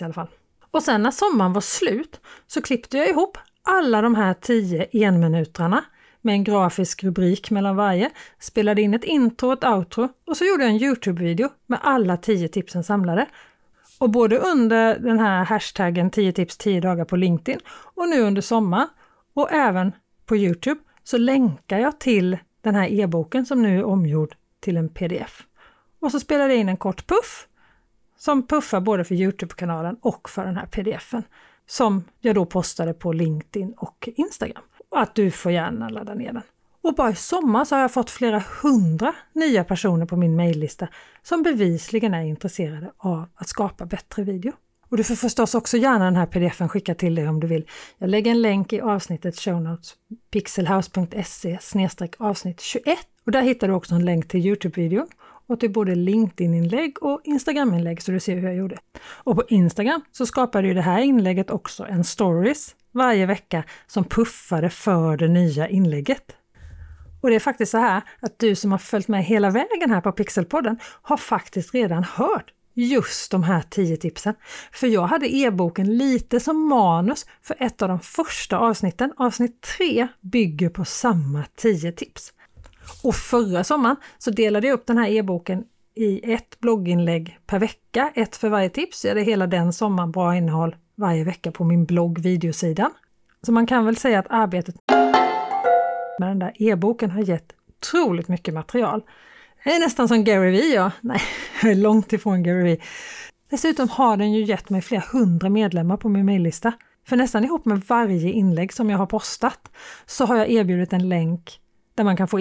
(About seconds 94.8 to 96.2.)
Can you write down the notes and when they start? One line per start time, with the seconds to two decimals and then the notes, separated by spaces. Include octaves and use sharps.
94.89 C4 G#4 F5
95.14 F3 A4 F#5
95.51 G5
95.64 B4 C5 F5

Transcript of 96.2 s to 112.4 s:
med den där e-boken har gett otroligt mycket material. Jag är nästan som Gary Vee, ja. Nej, jag är långt ifrån Gary Vee. Dessutom har den ju gett mig flera hundra medlemmar på min mejllista. För nästan ihop med varje inlägg som jag har postat så har jag erbjudit en länk där man kan få